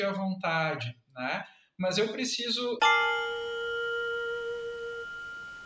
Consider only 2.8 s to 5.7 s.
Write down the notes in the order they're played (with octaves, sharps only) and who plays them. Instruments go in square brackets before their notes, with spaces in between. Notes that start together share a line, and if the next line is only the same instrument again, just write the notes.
[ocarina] A#4 [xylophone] G#5 D6 C7 [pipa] A5 [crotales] F6 F#7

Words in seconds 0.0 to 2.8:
à vontade, né? Mas eu preciso